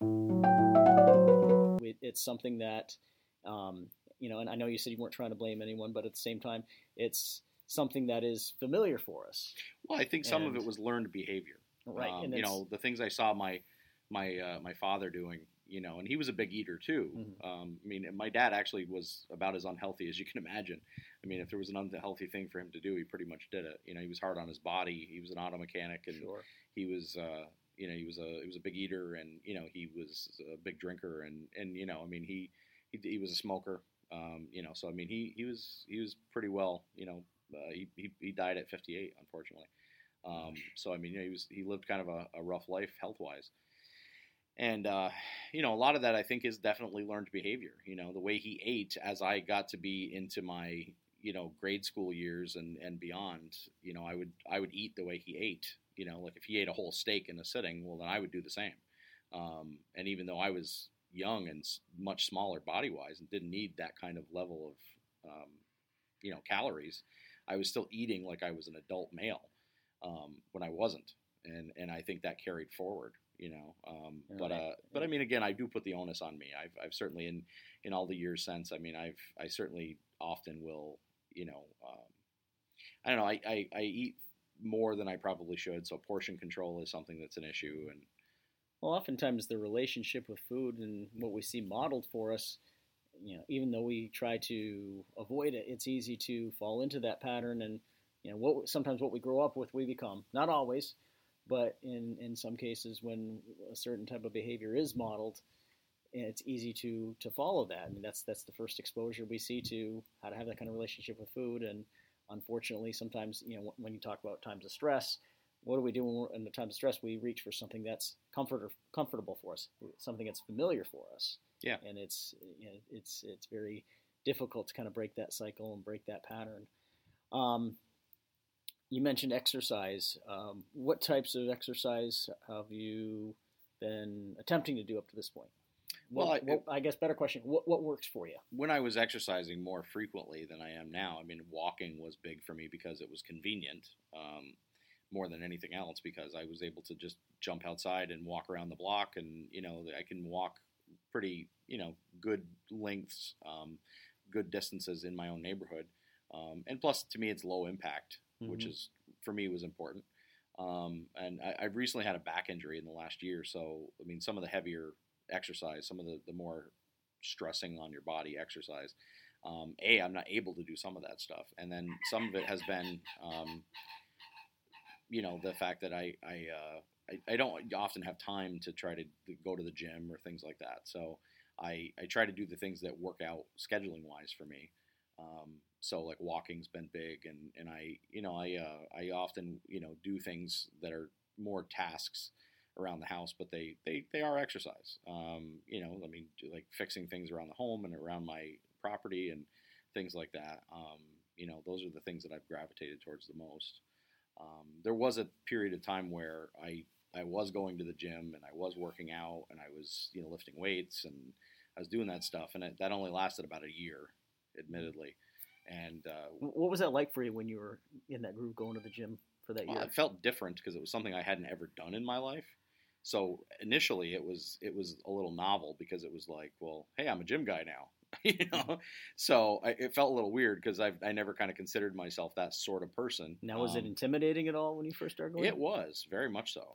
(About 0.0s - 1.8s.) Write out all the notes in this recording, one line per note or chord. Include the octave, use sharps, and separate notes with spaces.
A2
F#3
G5
A2
E5
F#3 F#5
D5
C5
F#3
B4
F#3
B4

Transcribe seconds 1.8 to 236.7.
it's something that, um, you know, and I know you said you weren't trying to blame anyone, but at the same time, it's something that is familiar for us. well, I think some of it was learned behavior. Right. Um, and you know the things I saw my my uh, my father doing. You know, and he was a big eater too. Mhm. Um, I mean, my dad actually was about as unhealthy as you can imagine. I mean, if there was an unhealthy thing for him to do, he pretty much did it. You know, he was hard on his body. He was an auto mechanic, and Sure. he was uh, you know he was a he was a big eater and you know he was a big drinker and and you know I mean he he, he was a smoker um, you know so I mean he he was he was pretty well you know uh, he, he he died at 58 unfortunately um, so I mean you know, he was he lived kind of a, a rough life health wise and uh, you know a lot of that I think is definitely learned behavior you know the way he ate as I got to be into my you know grade school years and and beyond you know I would I would eat the way he ate you know like if he ate a whole steak in a sitting well then I would do the same. Um, and even though I was young and much smaller body wise and didn't need that kind of level of um, you know calories I was still eating like I was an adult male um, when I wasn't. And and I think that carried forward you know um, but uh, but I mean again I do put the onus on me. I've, I've certainly in in all the years since I mean I've I certainly often will you know um, I don't know I, I, I eat more than I probably should so portion control is something that's an issue and Well, oftentimes the relationship with food and what we see modeled for us, you know, even though we try to avoid it, it's easy to fall into that pattern. And you know, what sometimes what we grow up with, we become. Not always, but in in some cases, when a certain type of behavior is modeled, it's easy to to follow that. I mean, that's that's the first exposure we see to how to have that kind of relationship with food. And unfortunately, sometimes you know, when you talk about times of stress, what do we do when we're in the times of stress? We reach for something that's comfort or comfortable for us, something that's familiar for us. Yeah. And it's you know, it's it's very difficult to kind of break that cycle and break that pattern. Um, you mentioned exercise. Um, what types of exercise have you been attempting to do up to this point? Well, Well, I- I guess better question. What what works for you? when I was exercising more frequently than I am now, I mean, walking was big for me because it was convenient um, more than anything else because I was able to just jump outside and walk around the block, and you know, I can walk pretty, you know, good lengths, um, good distances in my own neighborhood, um, and plus, to me, it's low impact, which Mhm. is for me was important. Um, and I, I've recently had a back injury in the last year, so I mean, some of the heavier exercise, some of the, the more stressing on your body exercise. Um, a, I'm not able to do some of that stuff, and then some of it has been, um, you know, the fact that I I, uh, I I don't often have time to try to go to the gym or things like that. So I I try to do the things that work out scheduling wise for me. Um, so like walking's been big, and and I you know I uh, I often you know do things that are more tasks around the house, but they they, they are exercise. Um, you know, I mean, like fixing things around the home and around my property and things like that. Um, you know, those are the things that I've gravitated towards the most. Um, there was a period of time where I I was going to the gym and I was working out and I was you know lifting weights and I was doing that stuff, and it, that only lasted about a year, admittedly. And uh, What was that like for you when you were in that group going to the gym for that well, year? it felt different because it was something I hadn't ever done in my life. So initially, it was it was a little novel because it was like, well, hey, I'm a gym guy now, you know. So I, it felt a little weird because I I never kind of considered myself that sort of person. now, was it Um, intimidating at all when you first started going? It was very much so.